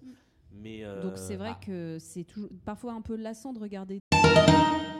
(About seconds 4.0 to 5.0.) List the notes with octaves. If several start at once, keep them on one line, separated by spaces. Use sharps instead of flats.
A5
A#4
D#5
D#4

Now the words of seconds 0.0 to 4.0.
Mm. Mais euh, Donc c'est vrai ah, que c'est toujours parfois un peu lassant de regarder